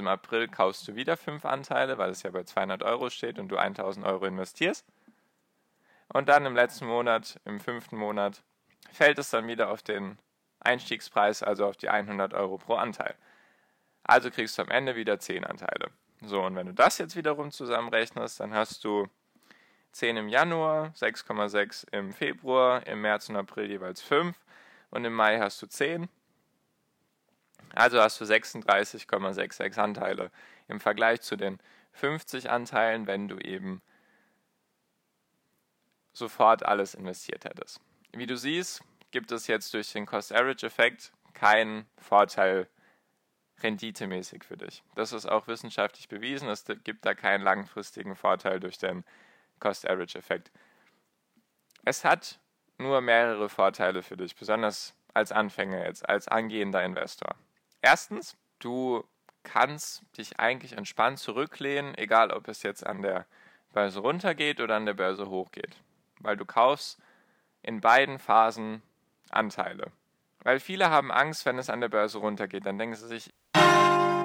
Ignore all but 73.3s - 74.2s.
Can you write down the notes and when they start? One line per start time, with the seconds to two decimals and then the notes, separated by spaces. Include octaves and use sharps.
73.55 D3 G3 F4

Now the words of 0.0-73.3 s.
im April kaufst du wieder 5 Anteile, weil es ja bei 200 Euro steht und du 1000 Euro investierst. Und dann im letzten Monat, im fünften Monat, fällt es dann wieder auf den Einstiegspreis, also auf die 100 Euro pro Anteil. Also kriegst du am Ende wieder 10 Anteile. So, und wenn du das jetzt wiederum zusammenrechnest, dann hast du 10 im Januar, 6,6 im Februar, im März und April jeweils 5 und im Mai hast du 10. Also hast du 36,66 Anteile im Vergleich zu den 50 Anteilen, wenn du eben sofort alles investiert hättest. Wie du siehst, gibt es jetzt durch den Cost-Average-Effekt keinen Vorteil renditemäßig für dich. Das ist auch wissenschaftlich bewiesen. Es gibt da keinen langfristigen Vorteil durch den Cost-Average-Effekt. Es hat nur mehrere Vorteile für dich, besonders als Anfänger jetzt, als angehender Investor. Erstens, du kannst dich eigentlich entspannt zurücklehnen, egal ob es jetzt an der Börse runtergeht oder an der Börse hochgeht, weil du kaufst in beiden Phasen Anteile. Weil viele haben Angst, wenn es an der Börse runtergeht, dann denken sie sich,